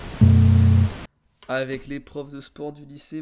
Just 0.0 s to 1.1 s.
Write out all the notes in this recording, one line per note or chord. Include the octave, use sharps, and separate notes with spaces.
F#2 B2 A3